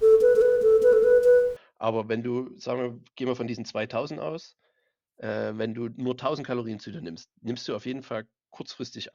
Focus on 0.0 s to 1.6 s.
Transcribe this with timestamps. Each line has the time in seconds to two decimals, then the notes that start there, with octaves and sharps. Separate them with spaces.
0.01 A4
0.22 B4
0.36 A4
0.41 B4
0.62 A4
0.83 B4
0.93 A4
1.03 B4
1.24 B4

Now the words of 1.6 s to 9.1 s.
Aber wenn du sagen wir, gehen wir von diesen 2.000 aus, äh, wenn du nur 1.000 Kalorien zu dir nimmst, nimmst du auf jeden Fall kurzfristig